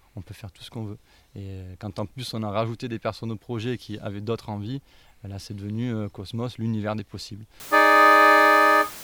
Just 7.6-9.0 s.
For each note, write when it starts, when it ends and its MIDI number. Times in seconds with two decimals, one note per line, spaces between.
7.72 8.81 63
7.72 8.81 68
7.72 8.81 74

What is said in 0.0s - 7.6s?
on peut faire tout ce qu'on veut. Et quand en plus on a rajouté des personnes au projet qui avaient d'autres envies, là c'est devenu euh, Cosmos, l'univers des possibles.